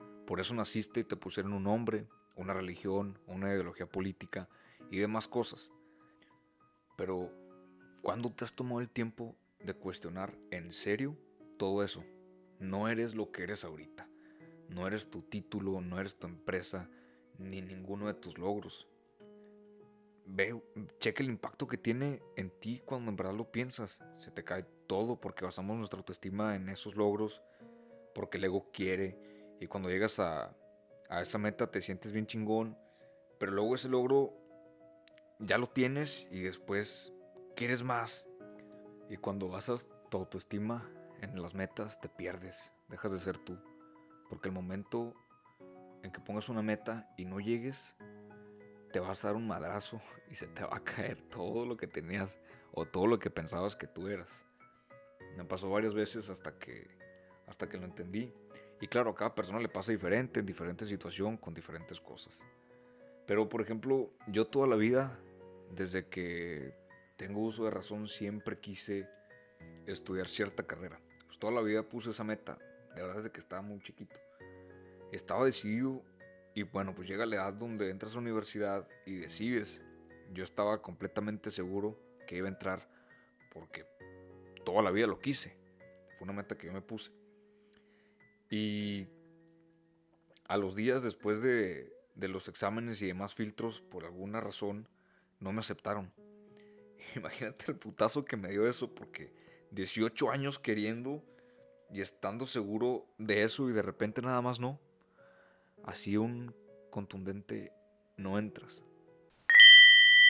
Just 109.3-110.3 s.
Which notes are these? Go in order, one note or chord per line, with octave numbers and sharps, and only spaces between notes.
A#6
B6
G7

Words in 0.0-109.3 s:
Por eso naciste y te pusieron un nombre, una religión, una ideología política y demás cosas. Pero, ¿cuándo te has tomado el tiempo de cuestionar en serio todo eso. No eres lo que eres ahorita. No eres tu título, no eres tu empresa, ni ninguno de tus logros. Ve, cheque el impacto que tiene en ti cuando en verdad lo piensas. Se te cae todo porque basamos nuestra autoestima en esos logros, porque el ego quiere. Y cuando llegas a, a esa meta te sientes bien chingón, pero luego ese logro ya lo tienes y después quieres más. Y cuando basas tu autoestima en las metas, te pierdes, dejas de ser tú. Porque el momento en que pongas una meta y no llegues, te vas a dar un madrazo y se te va a caer todo lo que tenías o todo lo que pensabas que tú eras. Me pasó varias veces hasta que, hasta que lo entendí. Y claro, a cada persona le pasa diferente, en diferente situación, con diferentes cosas. Pero por ejemplo, yo toda la vida, desde que tengo uso de razón, siempre quise estudiar cierta carrera. Pues toda la vida puse esa meta, de verdad desde que estaba muy chiquito. Estaba decidido y bueno, pues llega la edad donde entras a la universidad y decides. Yo estaba completamente seguro que iba a entrar porque toda la vida lo quise. Fue una meta que yo me puse. Y a los días después de, de los exámenes y demás filtros, por alguna razón, no me aceptaron. Imagínate el putazo que me dio eso, porque 18 años queriendo y estando seguro de eso y de repente nada más no así un contundente no entras.